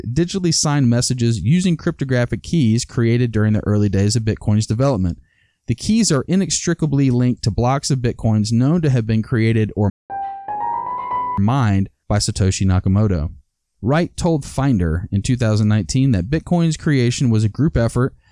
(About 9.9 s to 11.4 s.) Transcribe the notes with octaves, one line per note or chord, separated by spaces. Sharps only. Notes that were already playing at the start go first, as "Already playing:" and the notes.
G5
G#5
A#5
B5
B5
C6
B5